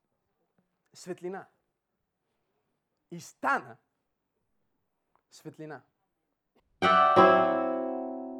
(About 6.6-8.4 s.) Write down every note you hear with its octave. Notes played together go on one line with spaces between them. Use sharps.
D5 E5 F#5 G5
F#3 C4 E4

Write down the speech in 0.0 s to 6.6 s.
светлина. И стана светлина.